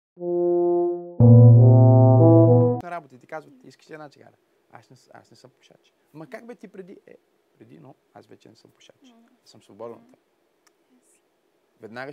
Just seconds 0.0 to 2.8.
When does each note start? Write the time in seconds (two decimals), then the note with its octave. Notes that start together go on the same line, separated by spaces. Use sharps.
0.19 F3
1.20 A#2 B3
1.56 C3
2.19 E3
2.47 B3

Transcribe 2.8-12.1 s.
на работа и ти казват, искаш ли една цигара? Аз не, аз не съм пушач. Ма как бе ти преди? Е, преди, но аз вече не съм пушач. Mm. Съм свободен от. Yes. Веднага